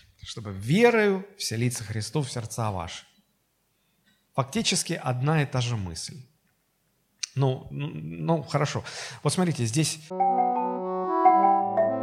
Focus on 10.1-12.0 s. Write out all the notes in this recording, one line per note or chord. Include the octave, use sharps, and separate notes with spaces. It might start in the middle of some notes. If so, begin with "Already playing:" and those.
Already playing: F#3
G5
B3
F#5
F#3 A5
F#4
E4
F#5
G3
G5
A2
E5
C4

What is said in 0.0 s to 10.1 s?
чтобы верою вселиться Христу в сердца ваши. Фактически одна и та же мысль. Ну, ну, ну хорошо. Вот смотрите, здесь